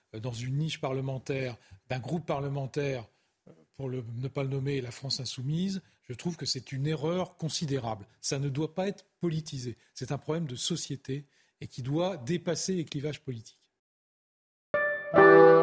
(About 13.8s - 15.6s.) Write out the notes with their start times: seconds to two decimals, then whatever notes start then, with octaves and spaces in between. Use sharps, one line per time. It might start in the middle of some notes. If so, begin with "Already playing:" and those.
14.74 D5
15.14 E3 G4 D5 E5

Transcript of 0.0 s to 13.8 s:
euh, dans une niche parlementaire d'un groupe parlementaire, euh, pour ne pas le nommer la France insoumise, je trouve que c'est une erreur considérable. Ça ne doit pas être politisé. C'est un problème de société et qui doit dépasser les clivages politiques.